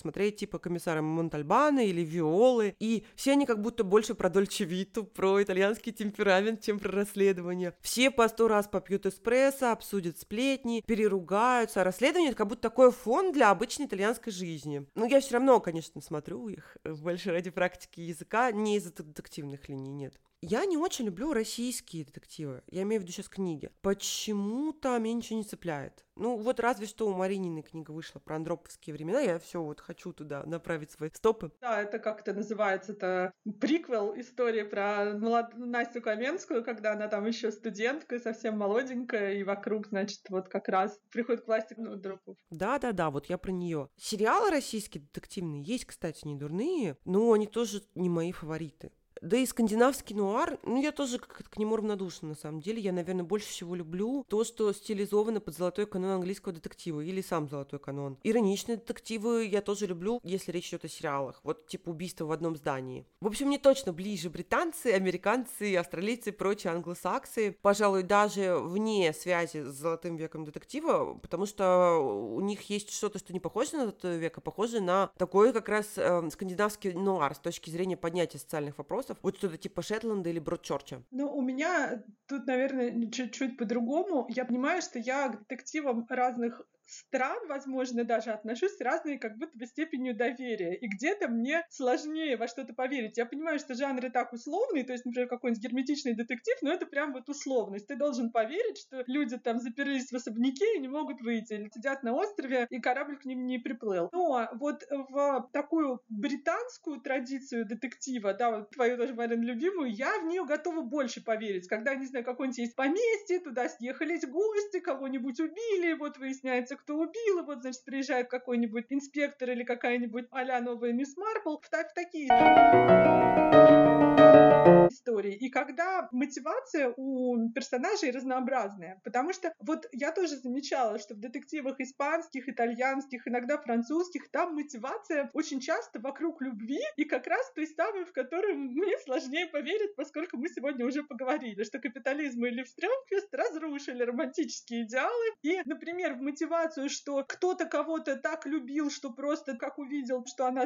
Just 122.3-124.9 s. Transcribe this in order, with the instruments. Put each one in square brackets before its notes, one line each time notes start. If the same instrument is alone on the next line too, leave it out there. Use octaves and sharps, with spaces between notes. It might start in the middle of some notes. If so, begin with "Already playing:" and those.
Already playing: [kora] A#3 [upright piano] F#5
[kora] D#4
[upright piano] F#5
[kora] A#3 [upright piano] F5
[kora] B2
[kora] F#3 [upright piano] E5
[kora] D#4
A#3
D#4
[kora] D3 [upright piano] D#5
[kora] D3
A#3
D4
[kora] D3 [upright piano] D#5
[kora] D3
D4
F3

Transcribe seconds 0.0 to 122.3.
смотреть, типа «Комиссара Монтальбана» или «Виолы», и все они как будто больше про Дольче Виту, про итальянский темперамент, чем про расследование. Все по сто раз попьют эспрессо, обсудят сплетни, переругаются, а расследование— это как будто такой фон для обычной итальянской жизни. Но я все равно, конечно, смотрю их больше ради практики языка, не из-за детективных линий, нет. Я не очень люблю российские детективы. Я имею в виду сейчас книги. Почему-то меня ничего не цепляет. Ну, вот разве что у Марининой книга вышла про андроповские времена, я все вот хочу туда направить свои стопы. Да, это как это называется, это приквел истории про молод... Настю Каменскую, когда она там еще студентка, совсем молоденькая, и вокруг, значит, вот как раз приходит к власти Андропов. Да-да-да, вот я про нее. Сериалы российские детективные есть, кстати, не дурные, но они тоже не мои фавориты. Да и скандинавский нуар, ну, я тоже как-то к нему равнодушна, на самом деле. Я, наверное, больше всего люблю то, что стилизовано под золотой канон английского детектива или сам золотой канон. Ироничные детективы я тоже люблю, если речь идет о сериалах. Вот типа убийство в одном здании. В общем, мне точно ближе британцы, американцы, австралийцы и прочие англосаксы. Пожалуй, даже вне связи с золотым веком детектива, потому что у них есть что-то, что не похоже на золотой век, а похоже на такой как раз э, скандинавский нуар с точки зрения поднятия социальных вопросов вопросов? Вот что-то типа Шетланда или Бродчорча? Ну, у меня тут, наверное, чуть-чуть по-другому. Я понимаю, что я к детективам разных стран, возможно, даже отношусь с разной как будто бы степенью доверия. И где-то мне сложнее во что-то поверить. Я понимаю, что жанры так условные, то есть, например, какой-нибудь герметичный детектив, но это прям вот условность. Ты должен поверить, что люди там заперлись в особняке и не могут выйти, или сидят на острове, и корабль к ним не приплыл. Но вот в такую британскую традицию детектива, да, вот твою тоже, Марин, любимую, я в нее готова больше поверить. Когда, не знаю, какой-нибудь есть поместье, туда съехались гости, кого-нибудь убили, вот выясняется, кто убил, и вот, значит, приезжает какой-нибудь инспектор или какая-нибудь а новая мисс Марпл, в, в такие